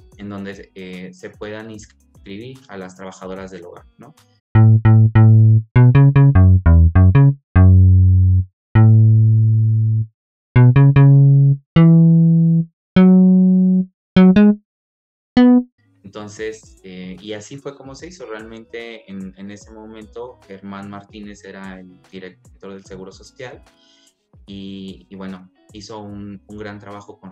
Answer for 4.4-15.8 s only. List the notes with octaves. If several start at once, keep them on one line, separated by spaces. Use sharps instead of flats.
A2
A2
A2
B2
C#3
C#3
F#2
E2
F#2
C#3
F#2
A2
B2
C#3
C#3
E3
F#3
F#3
G#3
B3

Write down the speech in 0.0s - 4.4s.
en donde eh, se puedan inscribir a las trabajadoras del hogar, ¿no?